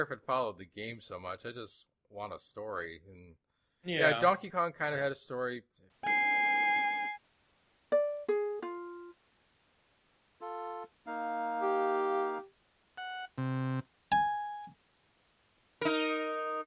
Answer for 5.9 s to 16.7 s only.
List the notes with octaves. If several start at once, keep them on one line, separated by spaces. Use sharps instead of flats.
G#5 C7
D5
G#4
F4
F4 A4
A#3 D#4 F5
G4
F#5
C3
G#5
D#4 A#4